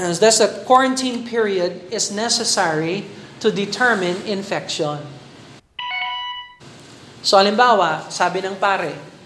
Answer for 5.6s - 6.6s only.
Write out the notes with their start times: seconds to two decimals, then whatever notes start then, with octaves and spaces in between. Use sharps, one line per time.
5.80 B5
5.91 F#5
6.02 B5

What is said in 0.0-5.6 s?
thus, a quarantine period is necessary to determine infection.